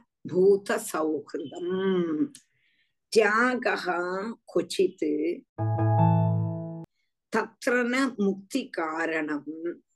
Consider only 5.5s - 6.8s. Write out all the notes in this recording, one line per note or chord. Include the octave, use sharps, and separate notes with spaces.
A2 G#5
A2 G#5
E3 A5